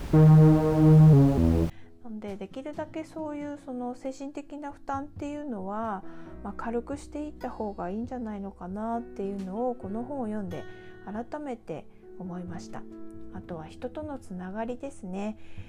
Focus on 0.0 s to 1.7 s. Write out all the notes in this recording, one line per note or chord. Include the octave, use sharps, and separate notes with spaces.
D#3
C#3
E2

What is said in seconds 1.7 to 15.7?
なのでできるだけそういうその精神的な負担っていうのは、まあ、軽くしていった方がいいんじゃないのかなっていうのをこの本を読んで改めて思いました。あとは人とのつながりですね。